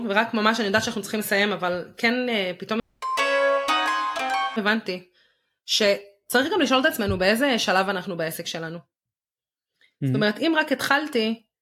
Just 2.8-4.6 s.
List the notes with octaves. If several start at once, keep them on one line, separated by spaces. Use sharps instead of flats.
C6
C#4 B4 C#5 E5
D#4 F#4 F#5 G#5
G#5 C6
C4 E4
G5 C#6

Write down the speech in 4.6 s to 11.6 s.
הבנתי שצריך גם לשאול את עצמנו באיזה שלב אנחנו בעסק שלנו. זאת אומרת אם רק התחלתי